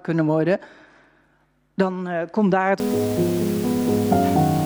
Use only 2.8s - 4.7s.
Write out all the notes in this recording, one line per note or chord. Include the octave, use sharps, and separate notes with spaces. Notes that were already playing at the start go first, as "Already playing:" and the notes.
Already playing: G#3 B3
G#2
F3
G#3
B3
G#2
F#2 F5
D#3 F#5